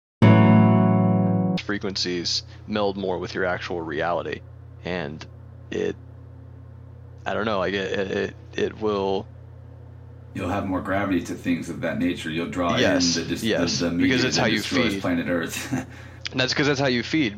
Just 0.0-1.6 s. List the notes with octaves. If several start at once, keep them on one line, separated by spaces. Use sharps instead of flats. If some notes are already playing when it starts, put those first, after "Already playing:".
A2 E3 F#3 C#4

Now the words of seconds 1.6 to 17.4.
frequencies meld more with your actual reality, and it. I don't know, like it, it, it, it will You'll have more gravity to things of that nature. You'll draw Yes, in the, dis- yes, the, the because it's how you feed. planet Earth. And that's because that's how you feed.